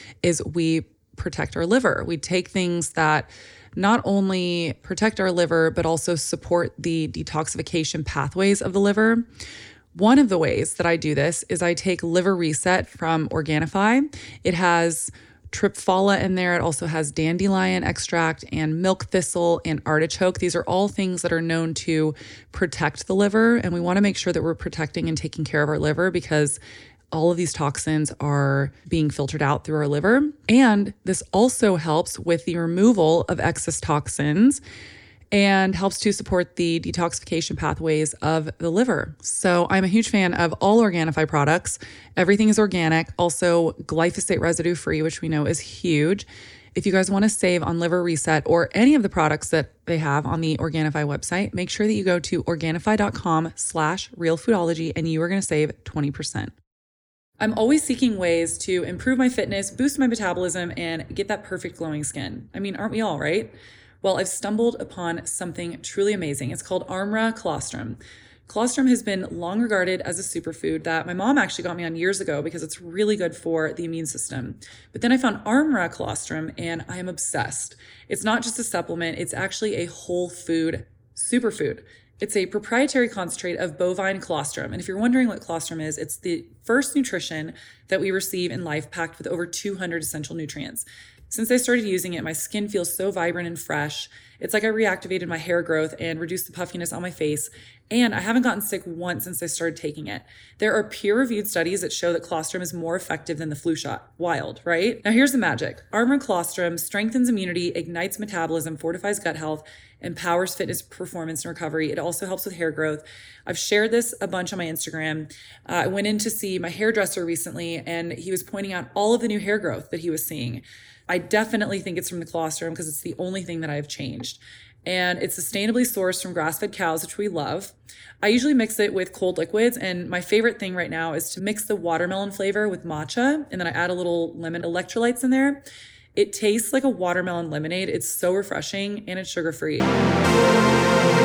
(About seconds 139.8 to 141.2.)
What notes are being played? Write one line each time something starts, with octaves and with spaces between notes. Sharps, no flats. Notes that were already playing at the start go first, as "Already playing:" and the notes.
Already playing: F2 C3 E3 G3 A#3
E2 C3 F3 A3 A#4 C5